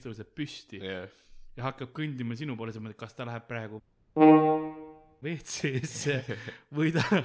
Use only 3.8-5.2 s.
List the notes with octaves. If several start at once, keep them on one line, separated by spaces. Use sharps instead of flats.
D#3